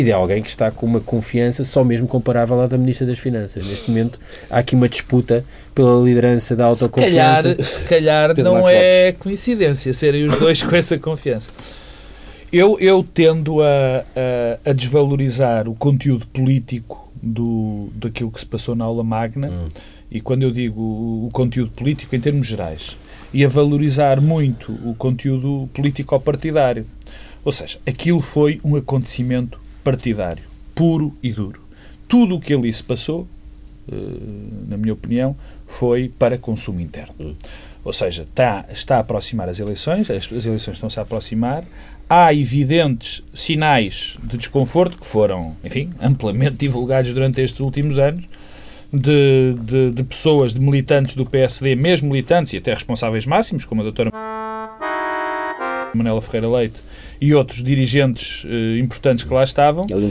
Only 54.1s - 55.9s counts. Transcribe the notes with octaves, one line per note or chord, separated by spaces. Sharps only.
A3
D#4 E4 F#4 G#4 D#5
C4 F4 G4 A#4 C5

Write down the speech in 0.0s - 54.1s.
de alguém que está com uma confiança só mesmo comparável à da Ministra das Finanças. Neste momento há aqui uma disputa pela liderança da autoconfiança. Se calhar, se calhar não é coincidência serem os dois com essa confiança. Eu, eu tendo a, a, a, desvalorizar o conteúdo político do, daquilo que se passou na aula magna, hum. E quando eu digo o, conteúdo político em termos gerais, e a valorizar muito o conteúdo político-partidário. Ou seja, aquilo foi um acontecimento partidário, puro e duro. Tudo o que ali se passou, eh, na minha opinião, foi para consumo interno. Hum. Ou seja, está, está a aproximar as eleições, as, as eleições estão-se a aproximar, há evidentes sinais de desconforto que foram, enfim, amplamente divulgados durante estes últimos anos, de, de, de, pessoas, de militantes do PSD, mesmo militantes e até responsáveis máximos, como a doutora